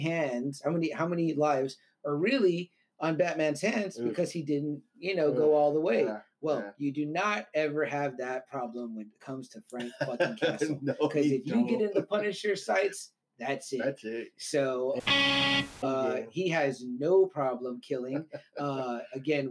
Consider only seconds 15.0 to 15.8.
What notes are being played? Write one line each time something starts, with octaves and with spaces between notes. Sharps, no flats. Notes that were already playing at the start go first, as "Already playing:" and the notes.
C2 C#4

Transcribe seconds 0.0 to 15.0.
hands, how many how many lives are really on Batman's hands Oof. because he didn't, you know, go all the way. Yeah, Well, yeah. you do not ever have that problem when it comes to Frank fucking Castle. no, Because you if you get in the Punisher sites, That's it. That's it. So